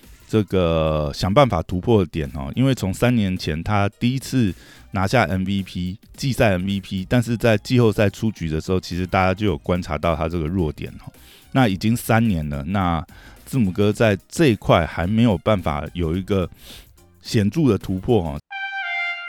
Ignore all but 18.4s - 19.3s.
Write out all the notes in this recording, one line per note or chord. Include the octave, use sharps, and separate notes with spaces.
G5
F5